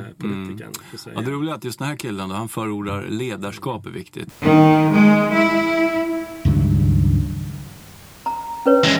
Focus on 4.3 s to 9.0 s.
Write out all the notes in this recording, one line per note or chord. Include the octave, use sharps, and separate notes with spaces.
D#3
G#3
E4
C#2 G2 D#3 F#3
A#5
C#4 B4 C#5
E3 G#3